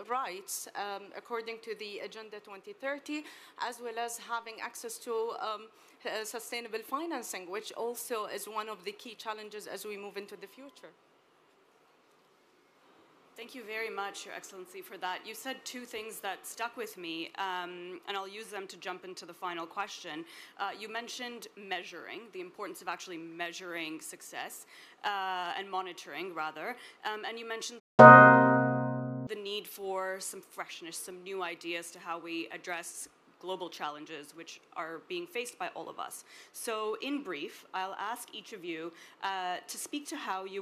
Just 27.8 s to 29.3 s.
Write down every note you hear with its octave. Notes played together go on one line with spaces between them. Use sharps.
C3 A#3 A#4 C5 D#5 F#5